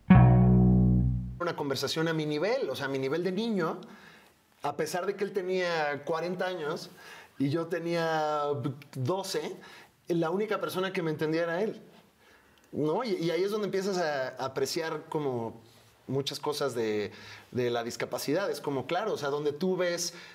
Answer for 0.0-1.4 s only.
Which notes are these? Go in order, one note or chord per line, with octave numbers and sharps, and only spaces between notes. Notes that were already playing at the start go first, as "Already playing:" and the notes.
B1 F#3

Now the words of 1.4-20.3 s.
una conversación a mi nivel, o sea, a mi nivel de niño, a pesar de que él tenía 40 años y yo tenía 12, la única persona que me entendía era él. ¿No? Y, y ahí es donde empiezas a, a apreciar como muchas cosas de, de la discapacidad. Es como, claro, o sea, donde tú ves